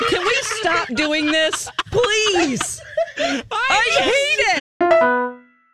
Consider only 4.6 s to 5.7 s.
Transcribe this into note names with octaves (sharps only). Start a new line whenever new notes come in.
F4
E5
B3